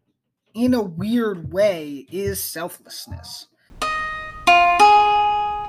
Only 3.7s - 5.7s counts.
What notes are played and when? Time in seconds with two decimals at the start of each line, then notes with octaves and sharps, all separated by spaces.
3.82 D#5
4.47 F4
4.80 G#4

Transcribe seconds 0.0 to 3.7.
in a weird way is selflessness